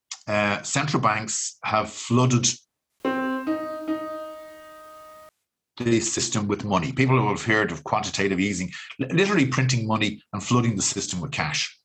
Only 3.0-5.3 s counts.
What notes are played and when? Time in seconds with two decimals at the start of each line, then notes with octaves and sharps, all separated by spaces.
3.05 C4
3.47 D#4
3.88 D#4